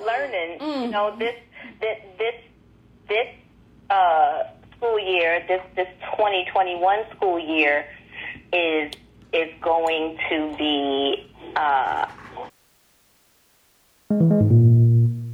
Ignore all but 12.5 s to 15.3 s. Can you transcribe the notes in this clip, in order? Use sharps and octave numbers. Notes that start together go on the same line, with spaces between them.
G#3
E3
G#3
G#2
A#2